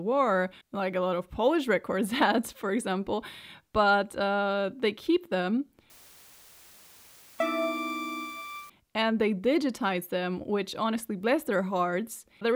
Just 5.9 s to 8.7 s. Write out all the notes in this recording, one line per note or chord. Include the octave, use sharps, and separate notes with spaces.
B3 D#4 E4 E5 D6